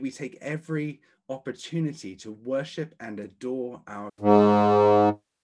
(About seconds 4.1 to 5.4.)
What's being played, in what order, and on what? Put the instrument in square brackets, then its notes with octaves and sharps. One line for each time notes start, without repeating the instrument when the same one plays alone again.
[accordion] G#2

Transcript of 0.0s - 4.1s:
we take every opportunity to worship and adore our